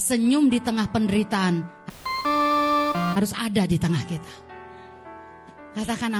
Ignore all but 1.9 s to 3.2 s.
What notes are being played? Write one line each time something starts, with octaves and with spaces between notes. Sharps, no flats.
C6
D4
F3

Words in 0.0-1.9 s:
senyum di tengah penderitaan